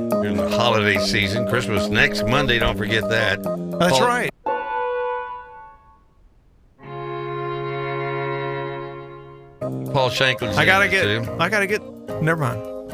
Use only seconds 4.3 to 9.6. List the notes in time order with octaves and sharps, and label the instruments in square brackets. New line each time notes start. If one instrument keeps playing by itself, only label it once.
[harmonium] B4 [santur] C#5 A5
[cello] C#3 F4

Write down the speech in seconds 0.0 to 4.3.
during the holiday season. Christmas next Monday. Don't forget that. That's Paul- right.